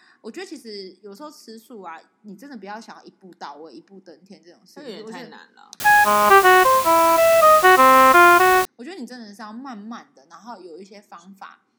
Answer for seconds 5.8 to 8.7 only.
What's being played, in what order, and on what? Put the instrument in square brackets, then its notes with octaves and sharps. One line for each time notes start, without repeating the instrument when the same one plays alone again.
[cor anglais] G#5
G#3
G4
F#4
C5
E4
E5
D#5
F#4
C4
F4
F#4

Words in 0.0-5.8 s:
我觉得其实有时候吃素啊，你真的不要想要一步到位、一步登天这种事情，有点太难了。